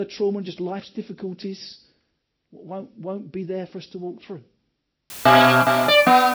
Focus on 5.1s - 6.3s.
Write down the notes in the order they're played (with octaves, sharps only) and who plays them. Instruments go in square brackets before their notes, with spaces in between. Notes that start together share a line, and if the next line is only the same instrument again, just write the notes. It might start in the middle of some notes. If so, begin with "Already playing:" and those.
[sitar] B2
B2
D5
B3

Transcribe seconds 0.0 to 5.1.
the trauma and just life's difficulties won't, won't be there for us to walk through.